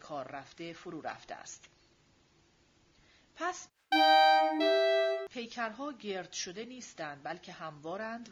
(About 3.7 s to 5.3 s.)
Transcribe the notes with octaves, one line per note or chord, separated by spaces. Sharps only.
D#4 G5
G4 E5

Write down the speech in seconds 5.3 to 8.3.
پیکرها گرد شده نیستند بلکه هموارند